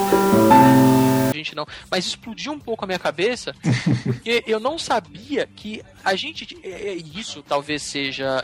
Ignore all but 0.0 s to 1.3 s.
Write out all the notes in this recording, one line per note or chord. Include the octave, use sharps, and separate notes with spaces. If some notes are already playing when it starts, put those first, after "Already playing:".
Already playing: G3 G5
G3
A2
C3 A5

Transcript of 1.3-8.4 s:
gente, não, mas explodiu um pouco a minha cabeça, porque eu não sabia que a gente. É, é isso talvez seja.